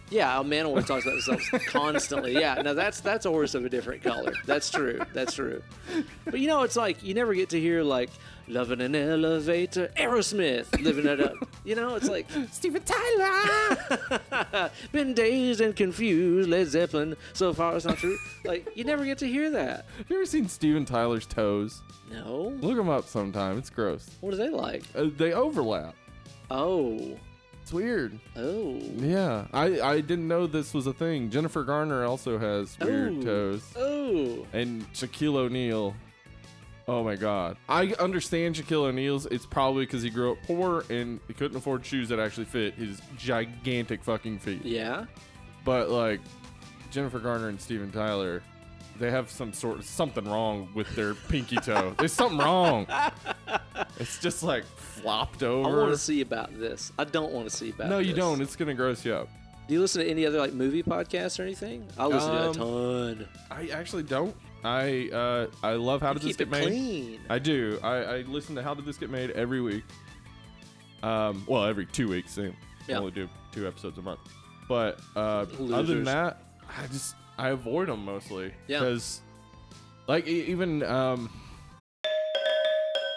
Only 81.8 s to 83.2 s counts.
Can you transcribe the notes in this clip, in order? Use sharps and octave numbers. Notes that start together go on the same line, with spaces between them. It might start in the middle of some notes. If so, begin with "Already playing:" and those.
D#5
C#5
D#5
C#5
D#5
C#5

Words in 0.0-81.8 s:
Yeah, Manowar talks about themselves constantly. Yeah, now that's that's a horse of a different color. That's true. That's true. But you know, it's like you never get to hear like "Love in an Elevator," Aerosmith living it up. You know, it's like Steven Tyler. been dazed and confused. Led Zeppelin. So far, it's not true. Like you never get to hear that. Have you ever seen Steven Tyler's toes? No. Look them up sometime. It's gross. What are they like? Uh, they overlap. Oh. It's weird. Oh. Yeah, I I didn't know this was a thing. Jennifer Garner also has weird Oh. toes, Oh. and Shaquille O'Neal. Oh my God! I understand Shaquille O'Neal's. It's probably because he grew up poor and he couldn't afford shoes that actually fit his gigantic fucking feet. Yeah. But like Jennifer Garner and Steven Tyler, they have some sort of something wrong with their pinky toe. There's something wrong. It's just like flopped over. I want to see about this. I don't want to see about. no, you this. don't. It's gonna gross you up. Do you listen to any other like movie podcasts or anything? I listen Um, to a ton. I actually don't. I uh, I love How Did This Get Made. clean. I do. I, I listen to How Did This Get Made every week. Um, well, every two weeks. They Yeah. only do two episodes a month. But uh, other than that, I just I avoid them mostly. Yeah. Because, like, e- even um,